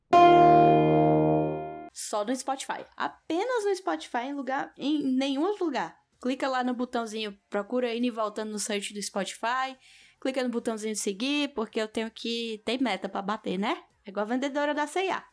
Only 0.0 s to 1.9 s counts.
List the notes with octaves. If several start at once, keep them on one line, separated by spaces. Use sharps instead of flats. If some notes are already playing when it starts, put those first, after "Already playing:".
D#2 F4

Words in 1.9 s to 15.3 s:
só no Spotify. Apenas no Spotify, em lugar, em nenhum outro lugar. Clica lá no botãozinho, procura indo e voltando no site do Spotify. Clica no botãozinho de seguir, porque eu tenho que ter meta pra bater, né? É igual a vendedora da C&A.